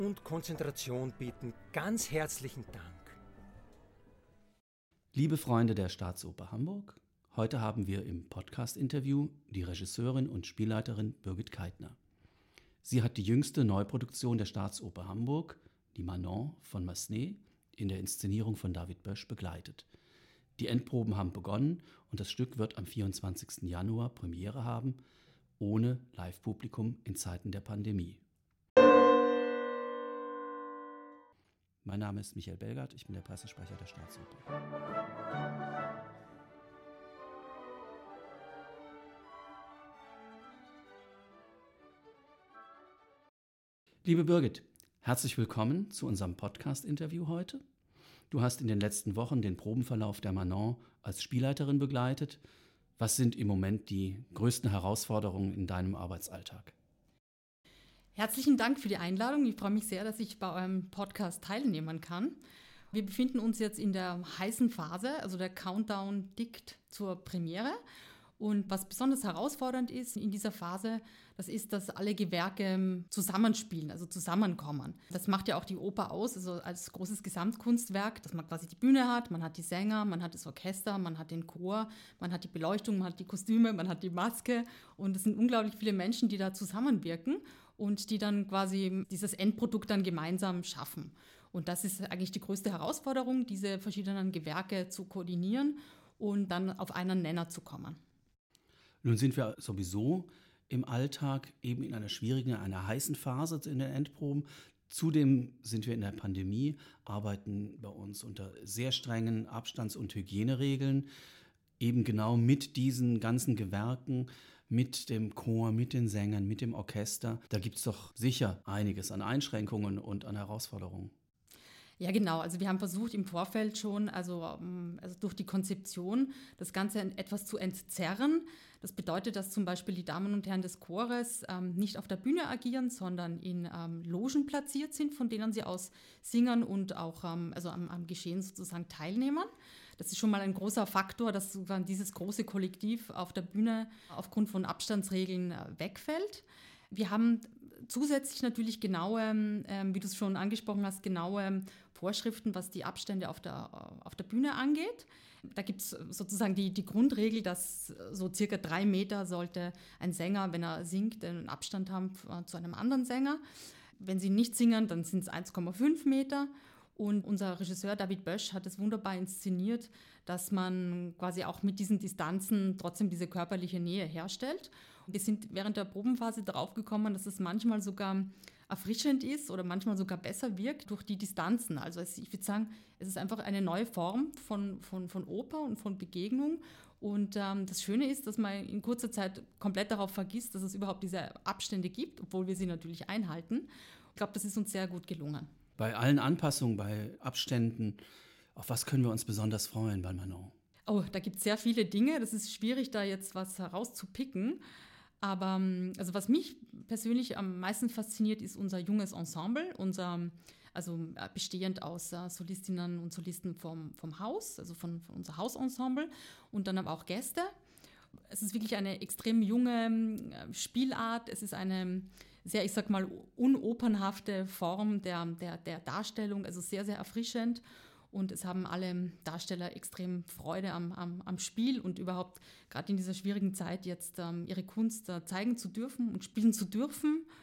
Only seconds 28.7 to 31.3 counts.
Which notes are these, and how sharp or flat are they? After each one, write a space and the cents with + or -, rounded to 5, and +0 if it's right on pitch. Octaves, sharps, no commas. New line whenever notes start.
B3 -35 D4 +0 C5 +0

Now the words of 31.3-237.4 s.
Mein Name ist Michael Belgard, ich bin der Pressesprecher der Staatsoper. Liebe Birgit, herzlich willkommen zu unserem Podcast-Interview heute. Du hast in den letzten Wochen den Probenverlauf der Manon als Spielleiterin begleitet was sind im Moment die größten Herausforderungen in deinem Arbeitsalltag? Herzlichen Dank für die Einladung. Ich freue mich sehr, dass ich bei eurem Podcast teilnehmen kann. Wir befinden uns jetzt in der heißen Phase, also der Countdown dickt zur Premiere. Und was besonders herausfordernd ist in dieser Phase, das ist, dass alle Gewerke ähm, zusammenspielen, also zusammenkommen. Das macht ja auch die Oper aus, also als großes Gesamtkunstwerk, dass man quasi die Bühne hat, man hat die Sänger, man hat das Orchester, man hat den Chor, man hat die Beleuchtung, man hat die Kostüme, man hat die Maske. Und es sind unglaublich viele Menschen, die da zusammenwirken und die dann quasi dieses Endprodukt dann gemeinsam schaffen. Und das ist eigentlich die größte Herausforderung, diese verschiedenen Gewerke zu koordinieren und dann auf einen Nenner zu kommen. Nun sind wir sowieso im Alltag eben in einer schwierigen, einer heißen Phase in den Endproben. Zudem sind wir in der Pandemie, arbeiten bei uns unter sehr strengen Abstands- und Hygieneregeln, eben genau mit diesen ganzen Gewerken, mit dem Chor, mit den Sängern, mit dem Orchester. Da gibt es doch sicher einiges an Einschränkungen und an Herausforderungen. Ja, genau. Also wir haben versucht im Vorfeld schon, also, ähm, also durch die Konzeption, das Ganze etwas zu entzerren. Das bedeutet, dass zum Beispiel die Damen und Herren des Chores ähm, nicht auf der Bühne agieren, sondern in ähm, Logen platziert sind, von denen sie aus singen und auch ähm, also am, am, Geschehen sozusagen teilnehmen. Das ist schon mal ein großer Faktor, dass sozusagen dieses große Kollektiv auf der Bühne aufgrund von Abstandsregeln äh, wegfällt. Wir haben zusätzlich natürlich genaue, ähm, wie du es schon angesprochen hast, genaue Vorschriften, was die Abstände auf der, auf der Bühne angeht. Da gibt es sozusagen die, die Grundregel, dass so circa drei Meter sollte ein Sänger, wenn er singt, einen Abstand haben zu einem anderen Sänger. Wenn sie nicht singen, dann sind es 1,5 Meter. Und unser Regisseur David Bösch hat es wunderbar inszeniert, dass man quasi auch mit diesen Distanzen trotzdem diese körperliche Nähe herstellt. Wir sind während der Probenphase darauf gekommen, dass es manchmal sogar erfrischend ist oder manchmal sogar besser wirkt durch die Distanzen. Also ich würde sagen, es ist einfach eine neue Form von, von, von Oper und von Begegnung. Und ähm, das Schöne ist, dass man in kurzer Zeit komplett darauf vergisst, dass es überhaupt diese Abstände gibt, obwohl wir sie natürlich einhalten. Ich glaube, das ist uns sehr gut gelungen bei allen Anpassungen, bei Abständen, auf was können wir uns besonders freuen bei Manon? Oh, da gibt es sehr viele Dinge. Das ist schwierig, da jetzt was herauszupicken. Aber ähm, also was mich persönlich am meisten fasziniert, ist unser junges Ensemble, unser, also äh, bestehend aus uh, Solistinnen und Solisten vom, vom Haus, also von, von unser Hausensemble und dann aber auch Gäste. Es ist wirklich eine extrem junge äh, Spielart. Es ist eine sehr, ich sag mal, unopernhafte Form der, der, der Darstellung, also sehr, sehr erfrischend. Und es haben alle Darsteller extrem Freude am, am, am Spiel und überhaupt gerade in dieser schwierigen Zeit jetzt ähm, ihre Kunst äh, zeigen zu dürfen und spielen zu dürfen.